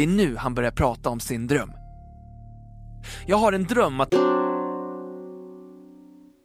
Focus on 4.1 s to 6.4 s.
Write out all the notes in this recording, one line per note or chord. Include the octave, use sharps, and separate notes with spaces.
F#3 C4 D4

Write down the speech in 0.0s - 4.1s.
är nu han börjar prata om sin dröm. Jag har en dröm att